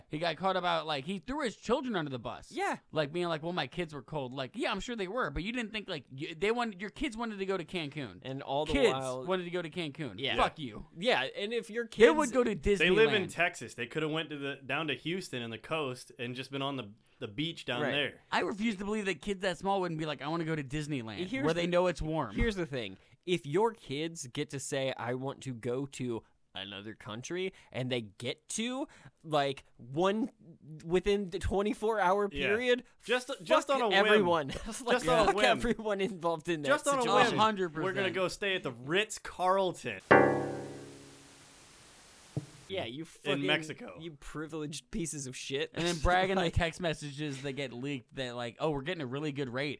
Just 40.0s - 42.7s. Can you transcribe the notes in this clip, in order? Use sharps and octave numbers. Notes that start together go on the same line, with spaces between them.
C#2 G#2 C#4 D4 G4